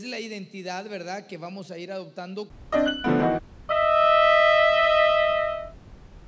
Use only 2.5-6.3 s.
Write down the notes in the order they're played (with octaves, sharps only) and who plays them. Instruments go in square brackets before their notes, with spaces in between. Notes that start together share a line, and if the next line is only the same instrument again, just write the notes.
[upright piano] C4 D4 D5 D#5
F#6 F#7
D3 F3 A3 B3
G#1 D#3 E3 D#4 F#4
[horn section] D#5 E5